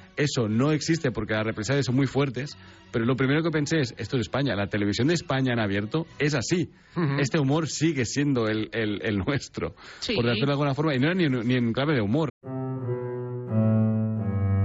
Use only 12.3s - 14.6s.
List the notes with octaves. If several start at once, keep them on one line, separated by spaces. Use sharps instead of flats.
C3
B2
A2
G2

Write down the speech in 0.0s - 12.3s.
eso no existe porque las represalias son muy fuertes, pero lo primero que pensé es, esto es España, la televisión de España en abierto es así. Este humor sigue siendo el, el- el nuestro, Sí. por decirlo de alguna forma, y no era ni, en- ni en clave de humor